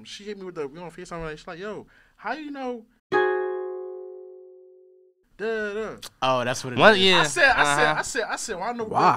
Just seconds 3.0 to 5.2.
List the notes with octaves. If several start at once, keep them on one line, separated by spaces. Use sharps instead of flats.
F#4 G#4 C5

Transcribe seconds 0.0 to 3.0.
She hit me with the we on Facetime. Like, she's like, yo, how you know?